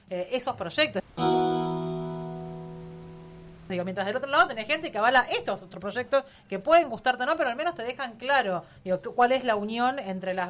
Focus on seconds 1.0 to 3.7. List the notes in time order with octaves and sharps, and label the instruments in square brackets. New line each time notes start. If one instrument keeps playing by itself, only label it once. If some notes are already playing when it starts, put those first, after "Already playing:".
[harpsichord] E3 B3 E4 F#4 A#4